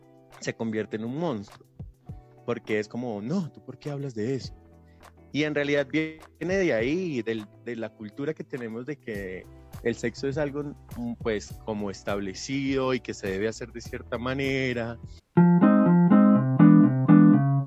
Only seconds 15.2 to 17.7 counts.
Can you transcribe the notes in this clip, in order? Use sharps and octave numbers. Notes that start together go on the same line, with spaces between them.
F3
G#3 C4 D#4
F3
G#3 C4 D#4
C3
E3 G#3 B3 D4
C3
E3 G#3 B3 D4
C#3